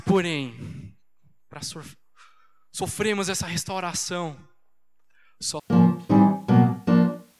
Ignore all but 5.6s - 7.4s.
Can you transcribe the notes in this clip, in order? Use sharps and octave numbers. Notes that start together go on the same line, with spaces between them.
C#3 F3 A#3
E3 G3 C4 D#4
B2 F#3 A#3
F3 A#3 D4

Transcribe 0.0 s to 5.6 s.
porém, para sofrermos essa restauração, só